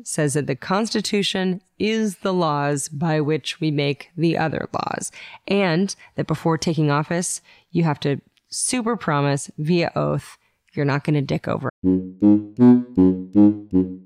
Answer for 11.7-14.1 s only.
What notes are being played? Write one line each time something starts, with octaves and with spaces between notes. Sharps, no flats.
F#2
G#2
B2
F#2
G#2
F#2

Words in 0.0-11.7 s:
says that the Constitution is the laws by which we make the other laws. And that before taking office, you have to super promise via oath you're not going to dick over